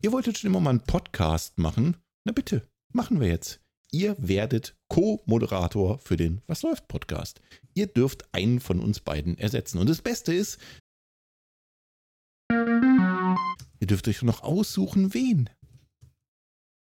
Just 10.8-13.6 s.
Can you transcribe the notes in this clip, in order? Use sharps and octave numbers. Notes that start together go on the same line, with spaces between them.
A#3
A#3
C4
F#3
C6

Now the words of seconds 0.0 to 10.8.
Ihr wolltet schon immer mal einen Podcast machen? Na bitte, machen wir jetzt. Ihr werdet Co-Moderator für den Was läuft Podcast. Ihr dürft einen von uns beiden ersetzen. Und das Beste ist,